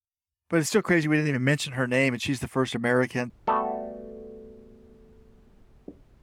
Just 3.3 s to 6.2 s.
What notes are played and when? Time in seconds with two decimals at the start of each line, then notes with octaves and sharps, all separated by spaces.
3.47 G3 A3 B3 F#4 A4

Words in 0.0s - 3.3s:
But it's still crazy we didn't even mention her name, and she's the first American